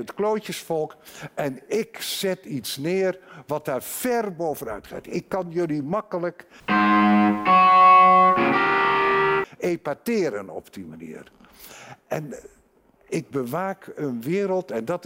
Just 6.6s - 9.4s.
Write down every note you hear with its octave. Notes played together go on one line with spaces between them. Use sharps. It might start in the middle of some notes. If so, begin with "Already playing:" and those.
G#2 C5
F#4 C#5
A#2 C#3
G4 A#4